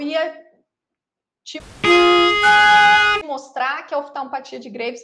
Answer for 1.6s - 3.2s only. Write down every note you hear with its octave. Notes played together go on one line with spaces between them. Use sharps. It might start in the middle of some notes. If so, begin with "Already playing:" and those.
F4 G#4
G#5 F#6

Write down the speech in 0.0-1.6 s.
ia te